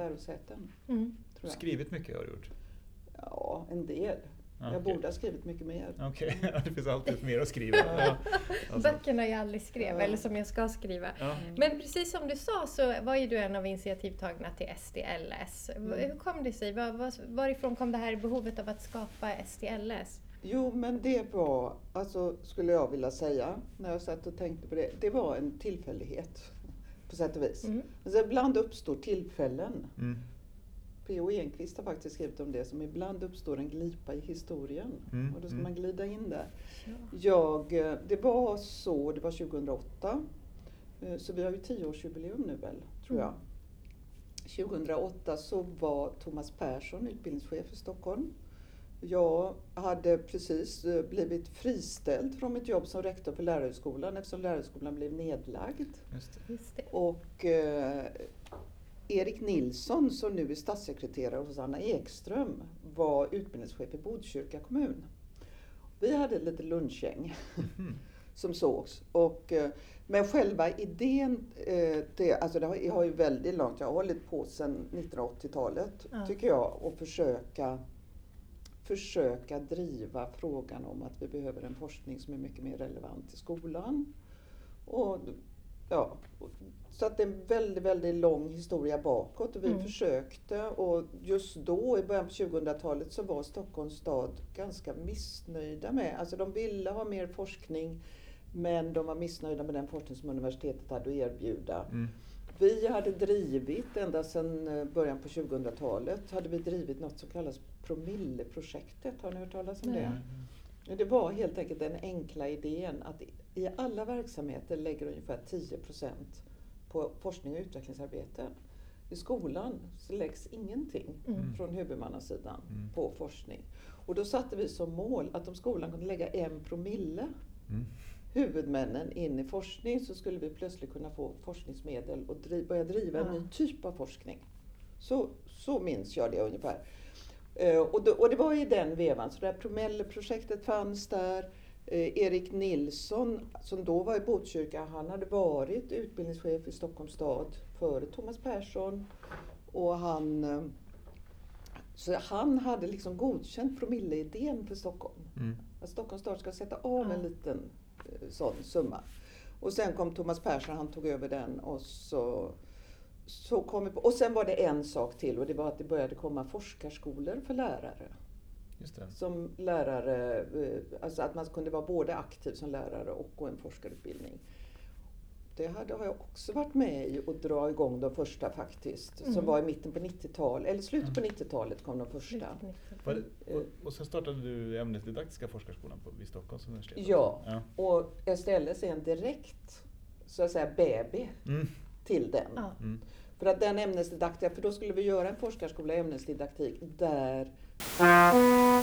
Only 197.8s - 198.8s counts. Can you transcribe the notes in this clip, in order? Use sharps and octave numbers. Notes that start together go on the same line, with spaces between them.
F3
B3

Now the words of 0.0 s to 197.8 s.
lärosäten. Mm. Skrivit mycket har du gjort? Ja, en del. Okay. Jag borde ha skrivit mycket mer. Okej, okay. det finns alltid mer att skriva. Ja. Alltså. Böckerna jag aldrig skrev, ja. eller som jag ska skriva. Ja. Men precis som du sa så var ju du en av initiativtagarna till SDLS. Mm. Hur kom det sig? Var, var, varifrån kom det här behovet av att skapa SDLS? Jo, men det var, alltså skulle jag vilja säga, när jag satt och tänkte på det, det var en tillfällighet på sätt och vis. Mm. Alltså, ibland uppstår tillfällen. Mm. P.O. Enquist har faktiskt skrivit om det som ibland uppstår en glipa i historien mm, och då ska mm. man glida in där. Ja. Jag, eh, det var så, det var 2008, eh, så vi har ju tioårsjubileum nu väl, tror jag. 2008 mm. så var Thomas Persson utbildningschef i Stockholm. Jag hade precis eh, blivit friställd från mitt jobb som rektor på Lärarhögskolan eftersom Lärarhögskolan blev nedlagd. Just det. Just det. Och Erik Nilsson som nu är statssekreterare hos Anna Ekström var utbildningschef i Botkyrka kommun. Vi hade lite lunchgäng mm. som sågs. Och, eh, men själva idén, eh, det, alltså det har, har ju väldigt långt, jag har hållit på sedan 1980-talet ja. tycker jag, och försöka försöka driva frågan om att vi behöver en forskning som är mycket mer relevant i skolan. Och ja, så att det är en väldigt, väldigt lång historia bakåt och vi mm. försökte och just då i början på 2000-talet så var Stockholms stad ganska missnöjda med, alltså de ville ha mer forskning men de var missnöjda med den forskning som universitetet hade att erbjuda. Mm. Vi hade drivit, ända sedan eh, början på 2000-talet, hade vi drivit något som kallas Promilleprojektet. Har ni hört talas om det? Det var helt enkelt den enkla idén att i alla verksamheter lägger ungefär 10% på forskning och utvecklingsarbete. I skolan så läggs ingenting mm. från huvudmannasidan mm. på forskning. Och då satte vi som mål att om skolan kunde lägga en promille mm. huvudmännen in i forskning så skulle vi plötsligt kunna få forskningsmedel och driv, börja driva en ny typ av forskning. Så, så minns jag det ungefär. Uh, och, då, och, det var i den vevan, så det här Promelle-projektet fanns där. Eh, Erik Nilsson, som då var i Botkyrka, han hade varit utbildningschef i Stockholms stad före Thomas Persson. Och han, eh, så han hade liksom godkänt promilleidén för Stockholm. Mm. Att Stockholms stad ska sätta av en liten eh, sån summa. Och sen kom Thomas Persson, han tog över den och så så kom vi på, och sen var det en sak till och det var att det började komma forskarskolor för lärare. Just det. Som lärare, eh, alltså att man kunde vara både aktiv som lärare och gå en forskarutbildning. Det hade, har jag också varit med i och dra igång de första faktiskt. Mm. Som var i mitten på 90-talet, eller slutet på 90-talet kom de första. Det, och, och sen startade du ämnesdidaktiska forskarskolan på, vid Stockholms universitet? Ja, ja. och STLS är en direkt, så att säga, baby Mm. Till den. Ja. Mm. För att den ämnesdidaktiska, för då skulle vi göra en forskarskola i ämnesdidaktik där